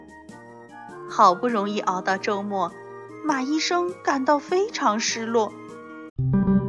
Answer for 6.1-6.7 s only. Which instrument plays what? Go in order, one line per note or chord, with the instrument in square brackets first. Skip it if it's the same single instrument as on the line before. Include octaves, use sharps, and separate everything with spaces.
[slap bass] C3
G3
G3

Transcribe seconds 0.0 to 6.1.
好不容易熬到周末。马医生感到非常失落。